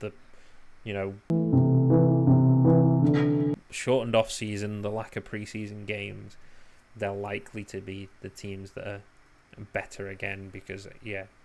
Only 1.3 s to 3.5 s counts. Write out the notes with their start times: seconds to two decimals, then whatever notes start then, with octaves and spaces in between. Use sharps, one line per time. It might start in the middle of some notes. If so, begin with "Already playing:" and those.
Already playing: E3 A3
1.53 C3
1.90 E3
2.27 C3
2.65 E3
3.02 D3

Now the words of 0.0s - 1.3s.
the you know